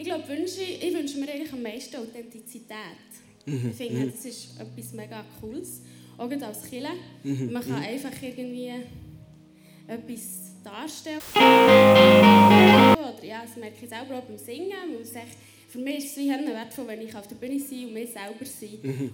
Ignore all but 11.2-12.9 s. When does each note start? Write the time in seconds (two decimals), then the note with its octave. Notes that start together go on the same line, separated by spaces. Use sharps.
11.36 G#4
11.40 C4 A#4
11.67 G#2 C5
11.96 F#3 C5
12.23 G#2 A#4
12.50 G#2 G#4
12.58 F#4
12.67 G#4
12.73 C5
12.77 C4 A#4